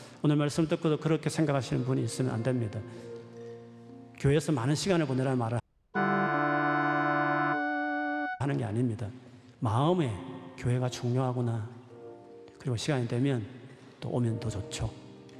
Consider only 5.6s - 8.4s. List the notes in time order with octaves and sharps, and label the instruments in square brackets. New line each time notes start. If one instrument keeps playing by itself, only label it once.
[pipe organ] D3 E4 F4 [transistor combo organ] G3 [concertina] F#5
[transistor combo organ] D4